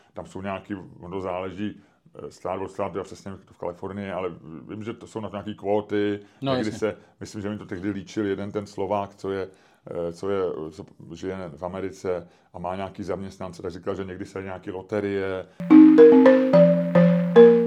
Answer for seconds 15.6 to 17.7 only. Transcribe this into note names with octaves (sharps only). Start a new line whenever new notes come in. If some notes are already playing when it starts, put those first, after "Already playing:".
Already playing: F3
C4 D#4
A#4
C4
C5
F3 D5
F3 C5
A#3 A#4